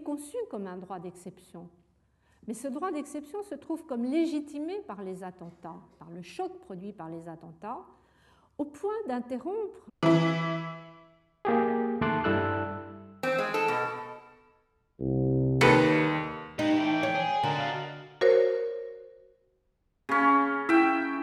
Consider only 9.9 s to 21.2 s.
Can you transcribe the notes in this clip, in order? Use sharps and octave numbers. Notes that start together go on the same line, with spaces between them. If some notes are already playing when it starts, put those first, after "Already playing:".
E3 E4
A#3 G4 G#4
D#2 A3 A5 C6 D6 F#6
G2 G3 E4 A4 E6 F#6
C4
G#3
A4
B2
C2
D#2 D#3 G3 A4 B4 C#7
D#4 G4 B4
E3 A3 G5
C#5
G#4
D3 F#4 A#4 D#5
F5
F#4 A#4 C5 C#5
C#3 C#4
E4 E5 G5